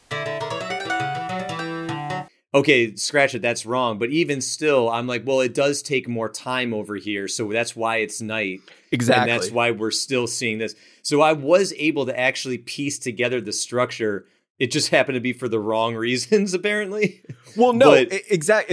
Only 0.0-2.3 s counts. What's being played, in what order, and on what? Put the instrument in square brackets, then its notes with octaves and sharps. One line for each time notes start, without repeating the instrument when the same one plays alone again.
[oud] D3 [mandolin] E4
[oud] D3
[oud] D3 [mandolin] A#4
[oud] E3 [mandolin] C#5
[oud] F#3 [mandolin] E5
[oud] G3 [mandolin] F#5
[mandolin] G5
[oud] E3 [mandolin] F#5
[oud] C#3
E3
F#3
G3
E3
[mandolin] G5
[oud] D3
F#3